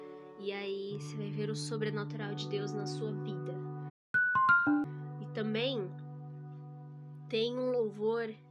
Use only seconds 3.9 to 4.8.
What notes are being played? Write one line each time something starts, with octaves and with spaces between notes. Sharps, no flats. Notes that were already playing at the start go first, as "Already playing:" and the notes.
F#6
C6
F6
D4